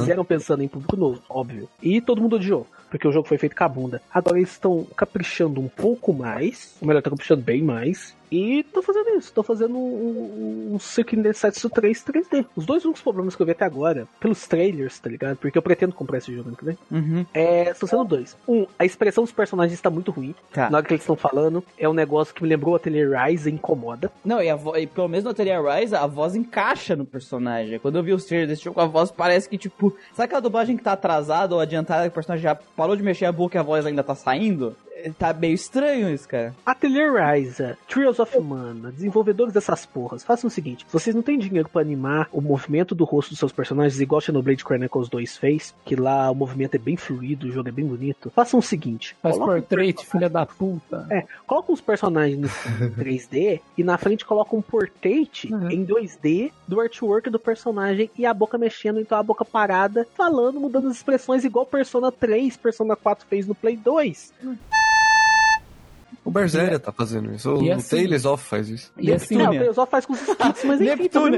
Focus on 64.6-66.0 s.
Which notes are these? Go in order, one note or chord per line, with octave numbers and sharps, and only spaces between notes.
A5